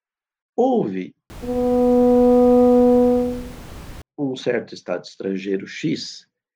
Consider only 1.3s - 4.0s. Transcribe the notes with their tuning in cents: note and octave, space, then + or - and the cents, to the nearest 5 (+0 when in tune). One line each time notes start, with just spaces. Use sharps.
B3 -5